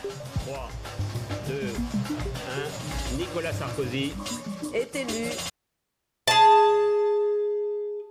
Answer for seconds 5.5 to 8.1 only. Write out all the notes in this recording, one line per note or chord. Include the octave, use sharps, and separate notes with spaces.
G#4 A5